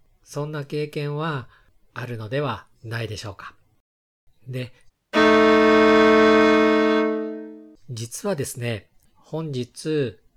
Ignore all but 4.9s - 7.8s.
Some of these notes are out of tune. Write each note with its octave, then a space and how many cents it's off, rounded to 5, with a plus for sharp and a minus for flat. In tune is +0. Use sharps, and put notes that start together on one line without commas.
A3 +0 D#4 -5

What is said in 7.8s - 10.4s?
実はですね、本日